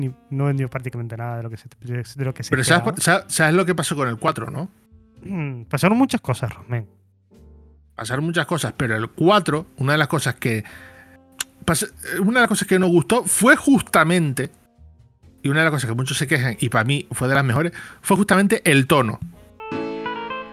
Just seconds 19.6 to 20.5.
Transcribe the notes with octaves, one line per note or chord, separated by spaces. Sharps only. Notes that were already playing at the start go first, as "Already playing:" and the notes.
Already playing: A4
E3 A3 C#4 E4
B4
A#4
C5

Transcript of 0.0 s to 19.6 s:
no vendió prácticamente nada de lo que se, de lo que Pero sabes, sabes, lo que pasó con el 4, ¿no? Mm, pasaron muchas cosas, Rosmen pasaron muchas cosas, pero el 4, una de las cosas que. Una de las cosas que nos gustó fue justamente. Y una de las cosas que muchos se quejan, y para mí fue de las mejores, fue justamente el tono.